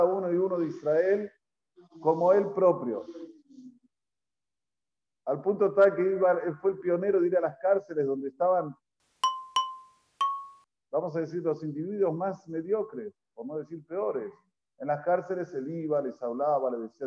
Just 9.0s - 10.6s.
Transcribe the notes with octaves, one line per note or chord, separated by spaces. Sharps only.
C6
C6
C#6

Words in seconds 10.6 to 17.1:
vamos a decir, los individuos más mediocres, por no decir peores. En las cárceles él iba, les hablaba, les decía